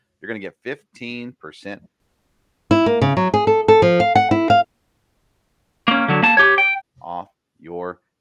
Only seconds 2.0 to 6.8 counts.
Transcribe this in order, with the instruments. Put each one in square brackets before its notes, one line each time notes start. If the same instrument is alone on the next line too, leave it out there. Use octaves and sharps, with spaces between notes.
[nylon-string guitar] E4
A#3
C#3
F#3
G#4
A4
A4
F3
F5
F#5
E4
F5
[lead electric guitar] A#3 C#4
D3 F#3
A#3 A5
G4 C#5
G5